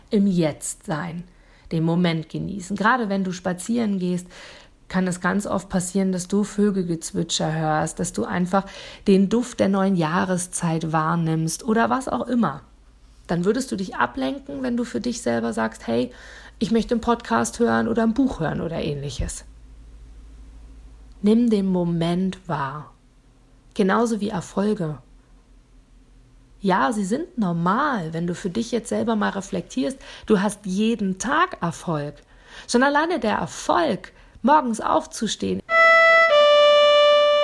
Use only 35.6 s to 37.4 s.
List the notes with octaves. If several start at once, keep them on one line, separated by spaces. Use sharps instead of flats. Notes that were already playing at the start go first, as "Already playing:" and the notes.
E5
D5